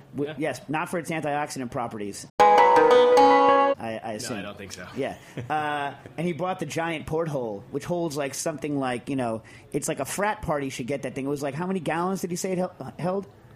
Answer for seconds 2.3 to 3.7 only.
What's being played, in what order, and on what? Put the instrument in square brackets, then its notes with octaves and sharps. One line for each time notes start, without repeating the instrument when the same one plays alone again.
[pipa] G#3 [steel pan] B4
[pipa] F#3 [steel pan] B5
[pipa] D#3 [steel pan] B4
[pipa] B3 [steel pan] B4
[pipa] C#4 [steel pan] B4
[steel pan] B5
C#5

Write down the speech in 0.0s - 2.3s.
w- Yeah. Yes, not for its antioxidant properties.